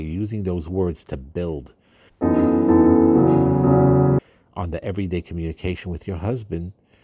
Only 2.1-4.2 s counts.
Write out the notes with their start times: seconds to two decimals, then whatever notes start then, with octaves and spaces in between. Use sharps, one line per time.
2.21 F#2 E3 B3 D#4 A4
2.68 F#2 E3 B3 D#4 A4
3.15 E2 C#3 F#3
3.63 E2 C#3 F#3